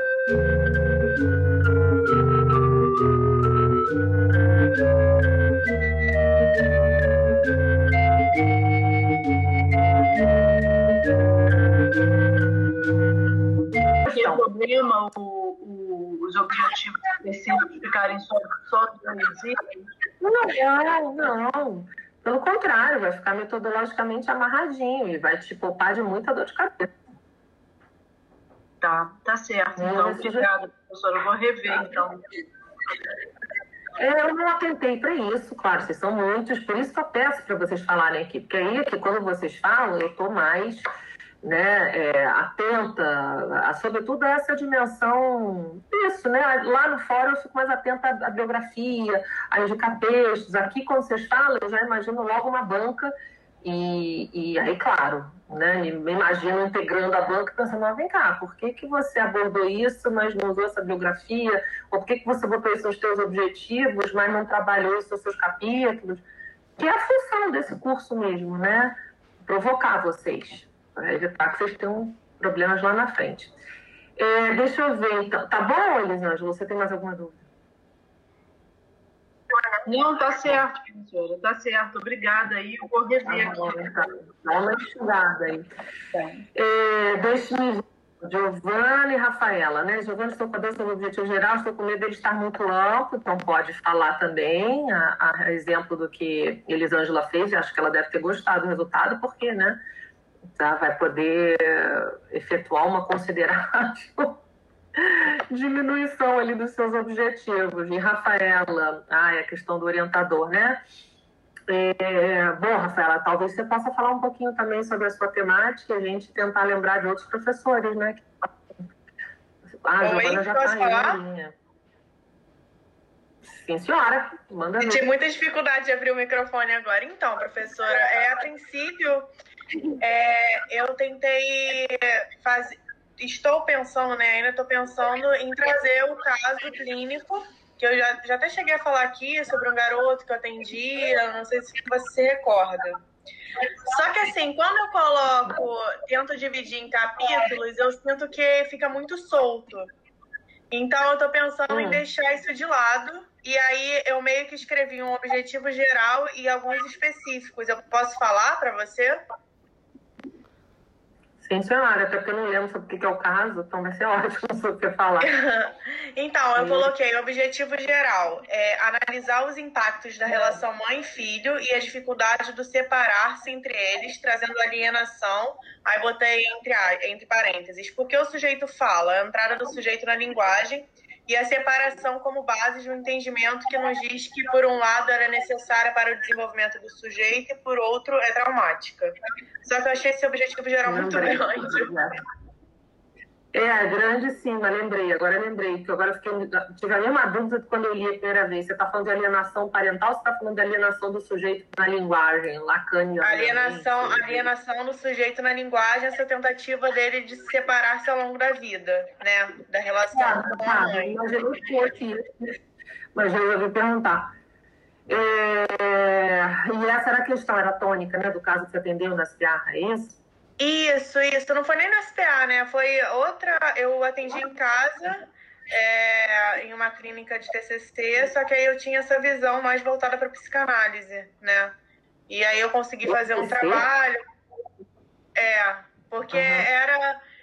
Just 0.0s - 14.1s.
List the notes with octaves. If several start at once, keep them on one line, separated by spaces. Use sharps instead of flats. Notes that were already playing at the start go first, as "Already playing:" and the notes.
Already playing: C5
D#2 C#3 E3
C5
F#2 D3 B4
A#4
E2 C3 D#3 A4
G4
E2 B2 G#4
A4
G2 D#3 B4
C5
F2 D3 C#5
C5
D#2 D#3 E5
D#5
D#2 D3 D5
C#5
F2 D3 C5
F5
G#2 D#3 F#5
F#2 D3
F5
D2 D3 D#5
D#5
G2 D#3 C#5
C5
G#2 E3 C5
B4
G#2 E3 B4
D#2 D3 F5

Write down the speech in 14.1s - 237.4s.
Não tem problema o, o, os objetivos específicos ficarem só, só Não, não. Pelo contrário, vai ficar metodologicamente amarradinho e vai te poupar de muita dor de cabeça. Tá, tá certo. Então, obrigada, professora. Eu vou rever, então. É, eu não atentei para isso, claro, vocês são muitos, por isso que eu peço para vocês falarem aqui, porque aí que quando vocês falam, eu estou mais né, é, atenta, a, sobretudo a essa dimensão, isso, né? Lá no fórum eu fico mais atenta à, à biografia, a indicar textos. Aqui, quando vocês falam, eu já imagino logo uma banca e, e aí, claro, né, me imagino integrando a banca pensando, ah, vem cá, por que, que você abordou isso, mas não usou essa biografia? Ou por que, que você botou isso nos seus objetivos, mas não trabalhou isso nos seus capítulos? Que é a função desse curso mesmo, né? Provocar vocês, para evitar que vocês tenham problemas lá na frente. É, deixa eu ver, então. Tá bom, Elisângela? Você tem mais alguma dúvida? Não, tá certo, professora, tá certo. Obrigada aí. Eu vou rever tá aqui. Tá. Dá uma estudada aí. Tá. É, Deixe-me Giovana e Rafaela, né? Giovana, estou com a dança do objetivo geral, estou com medo dele estar muito amplo, então pode falar também, a, a exemplo do que Elisângela fez, acho que ela deve ter gostado do resultado, porque, né, tá, vai poder efetuar uma considerável diminuição ali dos seus objetivos. E Rafaela, ah, é a questão do orientador, né? É, bom, Rafaela, talvez você possa falar um pouquinho também sobre a sua temática e a gente tentar lembrar de outros professores, né? Ah, a Giovana já está linha. Sim, senhora. Manda Tive muita dificuldade de abrir o microfone agora. Então, professora, é, a princípio, é, eu tentei fazer estou pensando, né? Ainda estou pensando em trazer o caso clínico, que eu já, já até cheguei a falar aqui sobre um garoto que eu atendia, não sei se você se recorda. Só que assim, quando eu coloco, tento dividir em capítulos, eu sinto que fica muito solto. Então eu tô pensando hum. em deixar isso de lado. E aí eu meio que escrevi um objetivo geral e alguns específicos. Eu posso falar para você? Senhora, até porque eu não lembro sobre o que é o caso, então vai ser ótimo se você falar. então, eu coloquei o objetivo geral, é analisar os impactos da relação mãe-filho e a dificuldade do separar-se entre eles, trazendo alienação, aí botei entre, entre parênteses, porque o sujeito fala, a entrada do sujeito na linguagem, e a separação como base de um entendimento que nos diz que, por um lado, era necessária para o desenvolvimento do sujeito e, por outro, é traumática. Só que eu achei esse objetivo geral muito grande. É, grande sim, mas lembrei, agora lembrei, que agora fiquei, tive a mesma dúvida quando eu li a primeira vez. Você está falando de alienação parental ou você está falando de alienação do sujeito na linguagem, lacaniana? Alienação, alienação do sujeito na linguagem, essa tentativa dele de se separar-se ao longo da vida, né? Da relação ah, com a tá, mãe. Mas eu aqui, mas eu resolvi perguntar. É, e essa era a questão, era a tônica, né, do caso que você atendeu na SPA, é isso? Isso, isso. Não foi nem no SPA, né? Foi outra. Eu atendi em casa, é, em uma clínica de TCC, só que aí eu tinha essa visão mais voltada para psicanálise, né? E aí eu consegui fazer um trabalho. É, porque uhum. era,